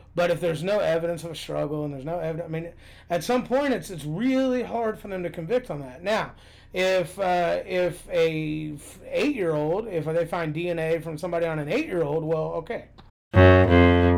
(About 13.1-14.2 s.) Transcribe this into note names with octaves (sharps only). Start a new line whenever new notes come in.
F#2
F2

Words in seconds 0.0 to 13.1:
But if there's no evidence of a struggle and there's no evidence, I mean, at some point, it's it's really hard for them to convict on that. Now, if uh, if a eight year old, if they find DNA from somebody on an eight year old, well, okay.